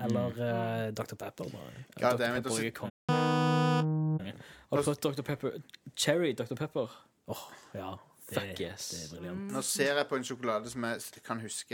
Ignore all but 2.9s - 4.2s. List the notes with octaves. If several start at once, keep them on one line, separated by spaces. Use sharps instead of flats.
D#3 B3